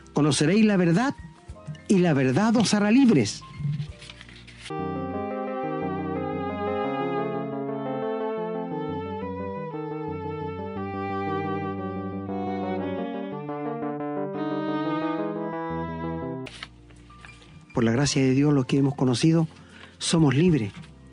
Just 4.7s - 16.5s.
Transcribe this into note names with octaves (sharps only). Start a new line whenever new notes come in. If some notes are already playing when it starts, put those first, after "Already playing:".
Already playing: D#3 G4
F#2
C4
G#3 G4
C4
C4
D#3
F#2
D#3
C4 G#4
F#2
G#3
C4
C#3
F3
A3
C#3
C#3
A3 A4
C4
A3
A3
F3
C4
D#3 A4
F#2
G3
F#2 B4
G3
D#3
D#3 A4
D#3
F#2
D#3
F#2
G3
G2 G4
G2
G2
D#3
G2
G2
F#3 G4
G2
G2
G2 F#4
G2
F#3
G3 C#4
A#3
G3
D3 D4
D3
A#3
D3
D3
G3
D3 D#4
G3
D3
E3
E3
G#3
E3 E4
E3
E2
E2
E3
C3